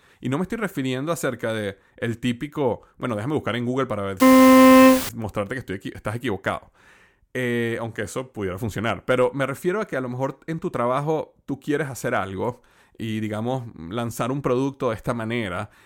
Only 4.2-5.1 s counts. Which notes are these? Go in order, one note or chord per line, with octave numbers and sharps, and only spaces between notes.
C4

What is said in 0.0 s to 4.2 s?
Y no me estoy refiriendo acerca de el típico, bueno, déjame buscar en Google para